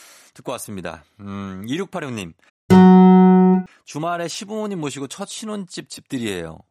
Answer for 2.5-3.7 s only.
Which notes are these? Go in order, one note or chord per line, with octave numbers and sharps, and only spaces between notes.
F#3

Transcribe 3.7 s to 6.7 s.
주말에 시부모님 모시고 첫 신혼집 집들이에요.